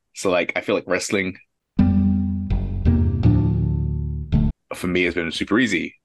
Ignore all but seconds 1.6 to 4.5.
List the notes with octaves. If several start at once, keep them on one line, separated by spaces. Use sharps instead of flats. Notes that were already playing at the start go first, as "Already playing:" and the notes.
F2 G3 B3
F#1
E2 G2 C3 A#3
D2 A2 F3 D4
D1 D3 A3